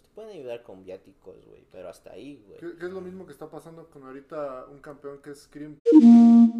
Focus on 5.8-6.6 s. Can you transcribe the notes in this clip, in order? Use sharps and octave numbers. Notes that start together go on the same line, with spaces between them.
A#4
D#4
A#3